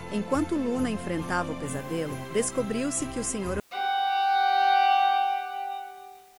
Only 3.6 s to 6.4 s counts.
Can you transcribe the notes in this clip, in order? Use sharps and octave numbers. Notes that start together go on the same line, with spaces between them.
G4 F#5